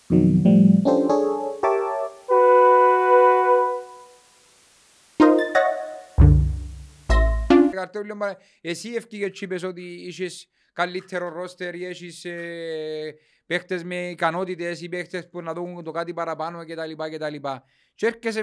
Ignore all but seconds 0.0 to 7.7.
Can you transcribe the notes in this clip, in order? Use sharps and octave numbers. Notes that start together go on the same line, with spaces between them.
F2 B2 D#3 F#3
A2 F3 G3
C#4 D4 F4 G4 A4 C5
D4 G#4 A4 C#5
G4 A#4 C#5 E5 A5 D6
F#4 B4
D#4 F4 A#4 C5 D#5
A6
C#5 D#5 E5 F#5 A6 A#6
C2 F#2 D3
A1 E5 C6 A#6
C#4 D4 F4 F5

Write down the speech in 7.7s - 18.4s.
καρτερούλες παρα... Εσύ ευκήγες και είπες ότι είχες καλύτερο ρόστερ ή έχεις ε, παίχτες με ικανότητες ή παίχτες που να δουν το κάτι παραπάνω και τα λοιπά και τα λοιπά. Και έρχεσαι